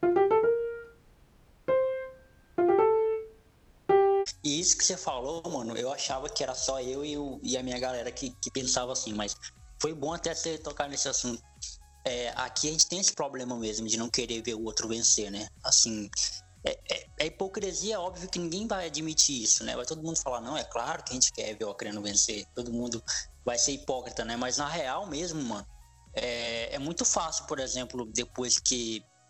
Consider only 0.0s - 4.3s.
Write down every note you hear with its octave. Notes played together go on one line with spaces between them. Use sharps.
F4
G4
A4
A#4
C5
F4
G4
A4
G4